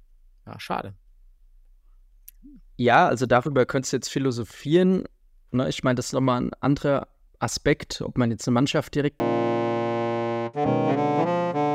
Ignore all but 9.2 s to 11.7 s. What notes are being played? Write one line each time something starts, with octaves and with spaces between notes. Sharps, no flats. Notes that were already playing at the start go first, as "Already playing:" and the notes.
Already playing: A#2 C#3 F3 A#3 D#4
D3
B2 D#3 G#3 C#4
C#3
D3
E3
F3
D3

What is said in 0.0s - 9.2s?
Ja, schade. Ja, also darüber könntest du jetzt philosophieren. Ne, ich meine, das ist nochmal ein anderer Aspekt, ob man jetzt eine Mannschaft direkt